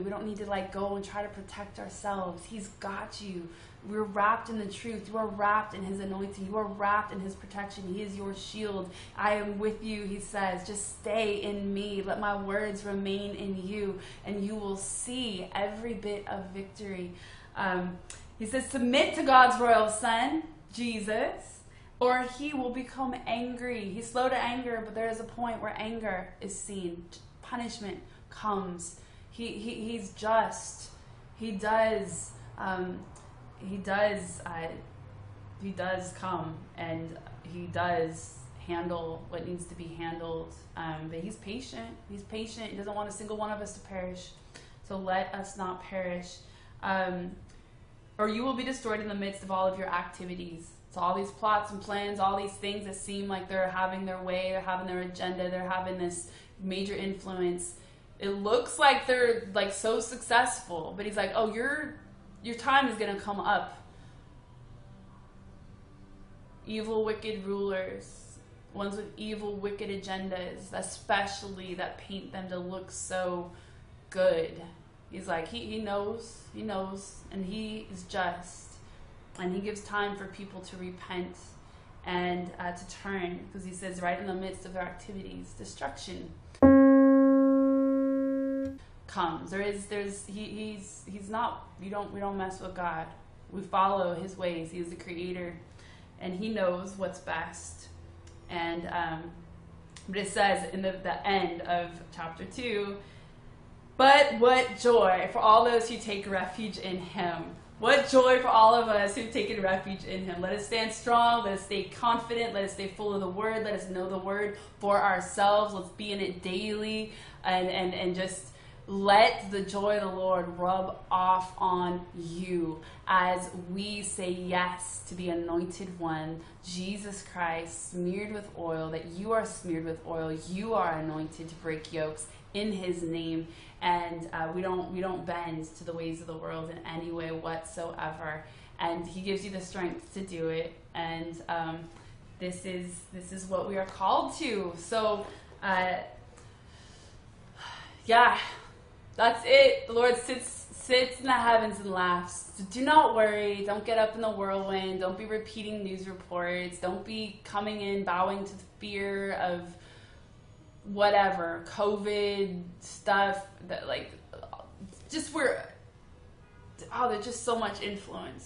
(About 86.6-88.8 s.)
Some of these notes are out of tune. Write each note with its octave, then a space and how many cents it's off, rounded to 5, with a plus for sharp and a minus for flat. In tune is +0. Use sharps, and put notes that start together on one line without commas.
C#4 -45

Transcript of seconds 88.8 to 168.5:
comes. There is, there's, he, he's, he's not, you don't, we don't mess with God we follow his ways. He is the creator, and he knows what's best. And um, but it says in the, the end of chapter two, but what joy for all those who take refuge in him. What joy for all of us who've taken refuge in him. Let us stand strong. Let us stay confident. Let us stay full of the word. Let us know the word for ourselves. Let's be in it daily and, and, and just let the joy of the Lord rub off on you as we say yes to the anointed one, Jesus Christ, smeared with oil, that you are smeared with oil. You are anointed to break yokes in his name. And uh, we don't we don't bend to the ways of the world in any way whatsoever. And he gives you the strength to do it. And um, this is this is what we are called to. So uh, yeah that's it. The Lord sits sits in the heavens and laughs. So do not worry. Don't get up in the whirlwind. Don't be repeating news reports. Don't be coming in bowing to the fear of whatever COVID stuff that like just where oh there's just so much influence.